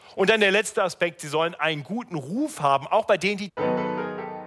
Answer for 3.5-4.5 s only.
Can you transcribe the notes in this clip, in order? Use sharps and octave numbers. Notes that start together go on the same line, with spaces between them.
G#2 D#3 F#3 B3 A4 B4
A4 B4
G#4 A#4
G4 A4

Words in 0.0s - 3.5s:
Und dann der letzte Aspekt, sie sollen einen guten Ruf haben, auch bei denen, die